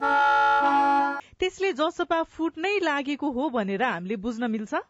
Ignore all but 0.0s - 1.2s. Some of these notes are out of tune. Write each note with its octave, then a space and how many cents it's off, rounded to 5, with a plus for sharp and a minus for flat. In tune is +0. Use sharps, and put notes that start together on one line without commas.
C#4 +40 A4 +45
C#4 +25 E4 +5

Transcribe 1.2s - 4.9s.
त्यसले जसपा फुट्नै लागेको हो भनेर हामीले बुझ्न मिल्छ?